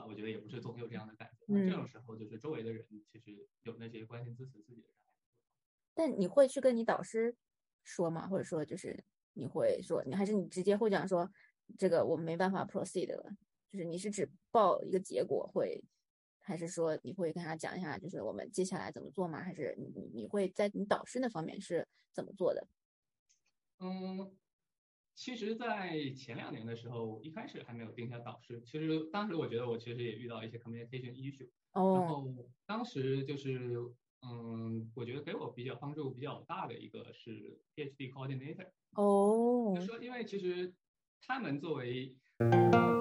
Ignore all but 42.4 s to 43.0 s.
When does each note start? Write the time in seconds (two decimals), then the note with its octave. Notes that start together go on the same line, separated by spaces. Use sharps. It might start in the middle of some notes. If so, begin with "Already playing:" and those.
Already playing: A#2
42.52 F3 G5
42.73 A#3 F5